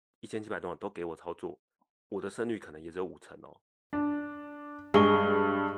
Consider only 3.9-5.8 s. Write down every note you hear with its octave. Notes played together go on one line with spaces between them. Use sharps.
D4
G2 G#3 C#6 G7